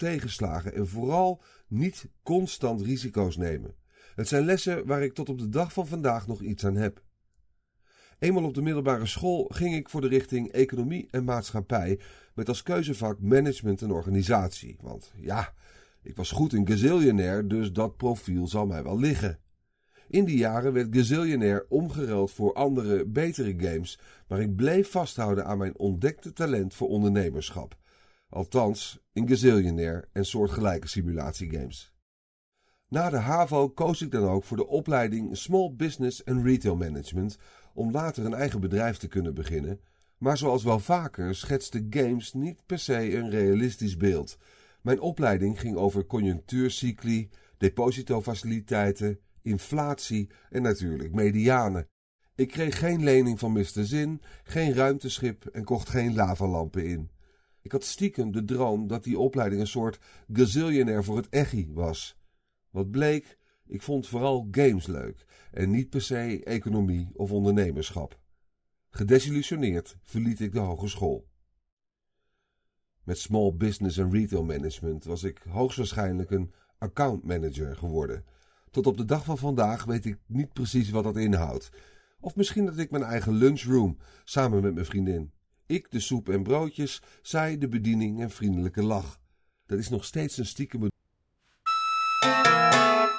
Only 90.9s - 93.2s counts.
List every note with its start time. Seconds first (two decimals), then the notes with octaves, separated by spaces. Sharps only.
91.66 E6
92.22 A3 C4
92.44 E3 A#3
92.72 A3 B3 G#4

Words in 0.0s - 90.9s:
tegenslagen en vooral niet constant risico's nemen. Het zijn lessen waar ik tot op de dag van vandaag nog iets aan heb. Eenmaal op de middelbare school ging ik voor de richting economie en maatschappij met als keuzevak management en organisatie. Want ja, ik was goed in Gazillionaire, dus dat profiel zal mij wel liggen. In die jaren werd Gazillionaire omgeruild voor andere, betere games, maar ik bleef vasthouden aan mijn ontdekte talent voor ondernemerschap. Althans, in Gazillionaire en soortgelijke simulatiegames. Na de HAVO koos ik dan ook voor de opleiding Small Business and Retail Management om later een eigen bedrijf te kunnen beginnen, maar zoals wel vaker schetste games niet per se een realistisch beeld. Mijn opleiding ging over conjunctuurcycli, depositofaciliteiten, inflatie en natuurlijk medianen. Ik kreeg geen lening van Mr. Zin, geen ruimteschip en kocht geen lavalampen in. Ik had stiekem de droom dat die opleiding een soort gazillionaire voor het echi was. Wat bleek, ik vond vooral games leuk en niet per se economie of ondernemerschap. Gedesillusioneerd verliet ik de hogeschool. Met small business en retail management was ik hoogstwaarschijnlijk een account manager geworden. Tot op de dag van vandaag weet ik niet precies wat dat inhoudt. Of misschien dat ik mijn eigen lunchroom samen met mijn vriendin. Ik de soep en broodjes, zij de bediening en vriendelijke lach. Dat is nog steeds een stiekeme